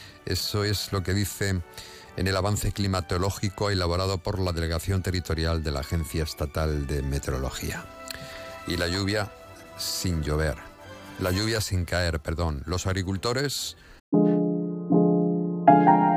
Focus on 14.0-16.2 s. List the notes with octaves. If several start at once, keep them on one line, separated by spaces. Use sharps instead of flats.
D3 F3 G#3
D3 F3 G#3
D3 F3 G#3 F5 G#5
G5 A#5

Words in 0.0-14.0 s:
eso es lo que dice en el avance climatológico elaborado por la Delegación Territorial de la Agencia Estatal de Meteorología. Y la lluvia sin llover. La lluvia sin caer, perdón. Los agricultores